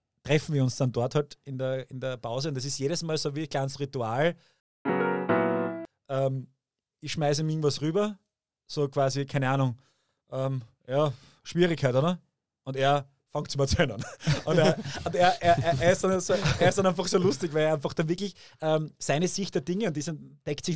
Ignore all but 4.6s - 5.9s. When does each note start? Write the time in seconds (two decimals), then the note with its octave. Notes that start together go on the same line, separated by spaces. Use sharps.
4.85 C#3 F#3 B3
5.00 A#4
5.29 A#2 F#3 B3 E4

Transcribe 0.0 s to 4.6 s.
treffen wir uns dann dort halt in der, in der Pause und das ist jedes Mal so wie ein kleines Ritual.